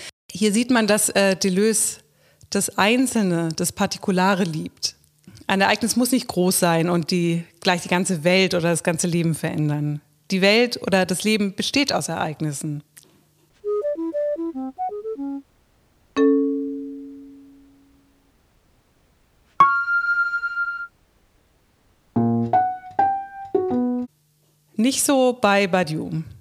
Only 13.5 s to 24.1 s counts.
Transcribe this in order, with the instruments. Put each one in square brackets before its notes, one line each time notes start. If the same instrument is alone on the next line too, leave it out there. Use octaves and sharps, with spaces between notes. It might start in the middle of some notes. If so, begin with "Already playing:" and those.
[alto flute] G#4
D5
E4
D5
E4
C4
F#5
G#4
A4
C#4
[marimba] C#4 A4
[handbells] C#6 [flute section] F6
[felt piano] A#2
F#5
G5
F#4
B3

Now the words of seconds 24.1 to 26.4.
Nicht so bei Badiou.